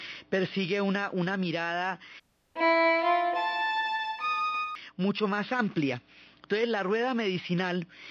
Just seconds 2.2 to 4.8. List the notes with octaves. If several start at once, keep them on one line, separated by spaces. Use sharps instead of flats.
E4
F4
A5
D#6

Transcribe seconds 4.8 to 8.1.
mucho más amplia. Entonces la rueda medicinal